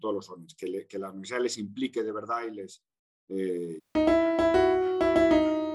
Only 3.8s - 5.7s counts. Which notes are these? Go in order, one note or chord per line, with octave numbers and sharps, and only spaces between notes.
D#4
E4
E4
F#4
E4
E4
D#4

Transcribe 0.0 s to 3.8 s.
todos los órdenes, que, que la universidad les implique de verdad y les, eh,